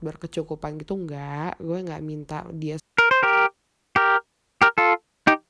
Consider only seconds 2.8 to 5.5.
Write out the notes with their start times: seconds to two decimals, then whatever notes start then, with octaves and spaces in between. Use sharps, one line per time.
2.98 A#4
3.11 C5
3.23 G4 A#4
3.96 G4 A#4
4.62 G4 A#4
4.78 F4 A4
5.27 D#4 G4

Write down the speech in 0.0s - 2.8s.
berkecukupan gitu enggak. Gue nggak minta dia